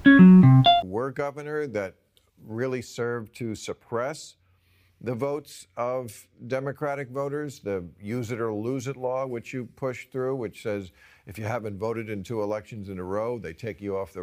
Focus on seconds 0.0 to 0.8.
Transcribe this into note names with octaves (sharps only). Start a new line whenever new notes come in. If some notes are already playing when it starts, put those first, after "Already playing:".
C#4
F#3
C3
F5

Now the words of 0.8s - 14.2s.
were governor that really served to suppress the votes of Democratic voters? The use it or lose it law, which you pushed through, which says if you haven't voted in two elections in a row, they take you off the